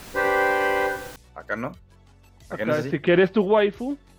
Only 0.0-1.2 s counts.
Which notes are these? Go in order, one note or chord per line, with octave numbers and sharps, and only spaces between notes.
D4 G4 B4 C5 B5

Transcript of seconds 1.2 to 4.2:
Acá no. Acá no es Acá, así. si quieres tu waifu,